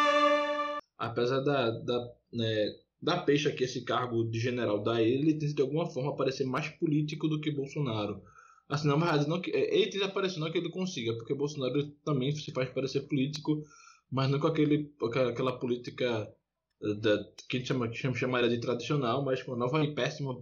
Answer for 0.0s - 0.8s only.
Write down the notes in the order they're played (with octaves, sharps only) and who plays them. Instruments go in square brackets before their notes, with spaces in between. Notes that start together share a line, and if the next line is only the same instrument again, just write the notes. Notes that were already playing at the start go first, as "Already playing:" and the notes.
Already playing: [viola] D4 [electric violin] D5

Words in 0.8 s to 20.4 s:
apesar da, da, né, da peixa que esse cargo de general dá a ele, ele tenta de alguma forma parecer mais político do que Bolsonaro. Assim, na verdade, não, é, ele tenta parecer não que ele consiga, porque Bolsonaro também se faz parecer político, mas não com aquele, aquela política eh, da, que a gente chama, chamaria de tradicional, mas com uma nova e péssima